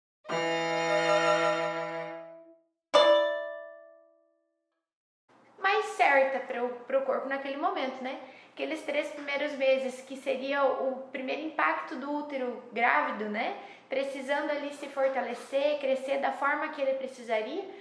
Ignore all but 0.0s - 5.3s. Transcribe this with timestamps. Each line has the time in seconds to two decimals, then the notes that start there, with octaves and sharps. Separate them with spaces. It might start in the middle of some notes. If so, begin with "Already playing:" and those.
0.29 E3 D#5 F6
2.94 E4 D5